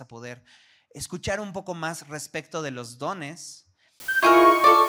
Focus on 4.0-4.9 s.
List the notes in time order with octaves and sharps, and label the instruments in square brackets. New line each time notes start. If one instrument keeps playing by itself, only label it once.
[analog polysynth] G6
[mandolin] E4 G#4 A#4 [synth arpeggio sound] F4 D#5 F5 [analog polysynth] C#6
[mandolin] A4 D5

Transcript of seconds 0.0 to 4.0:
a poder escuchar un poco más respecto de los dones,